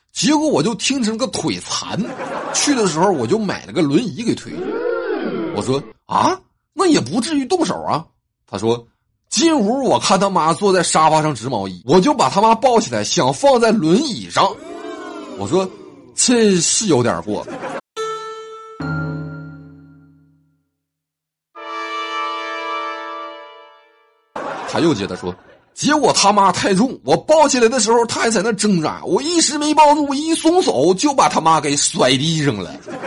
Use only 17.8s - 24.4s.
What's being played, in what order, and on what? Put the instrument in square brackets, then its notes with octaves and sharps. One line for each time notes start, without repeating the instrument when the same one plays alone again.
[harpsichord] A4
[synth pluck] F2 F6 [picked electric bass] D#3 C#4
[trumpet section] E4 A4 A#4 D5 D6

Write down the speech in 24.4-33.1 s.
他又接着说，结果他妈太重，我抱起来的时候他还在那挣扎，我一时没抱住，我一松手就把他妈给摔地上了。